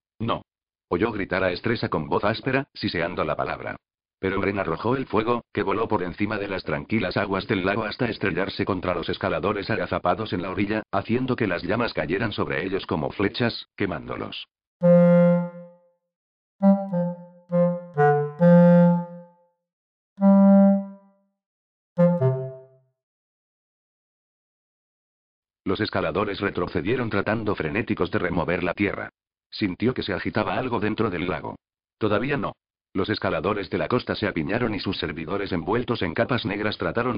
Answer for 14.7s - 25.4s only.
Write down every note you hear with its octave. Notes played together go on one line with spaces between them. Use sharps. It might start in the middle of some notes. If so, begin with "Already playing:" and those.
F3
G3
F3
F3
D3
F3
G3
F3
C3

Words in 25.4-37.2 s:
Los escaladores retrocedieron tratando frenéticos de remover la tierra. Sintió que se agitaba algo dentro del lago. Todavía no. Los escaladores de la costa se apiñaron y sus servidores envueltos en capas negras trataron